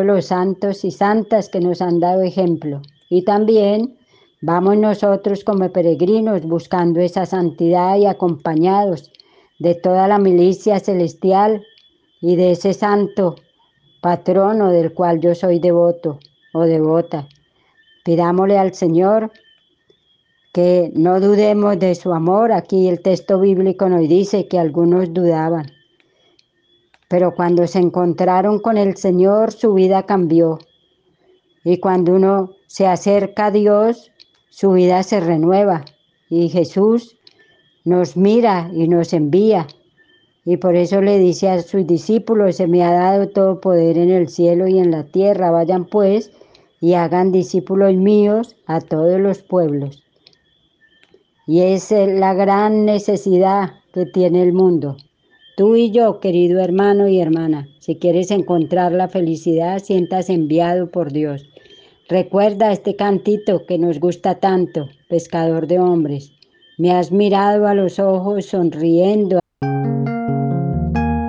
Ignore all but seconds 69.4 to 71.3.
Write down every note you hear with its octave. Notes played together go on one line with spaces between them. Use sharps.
C#3 G5
A#3
A#3 F5
C#3
F3
D#2
A#3 G#5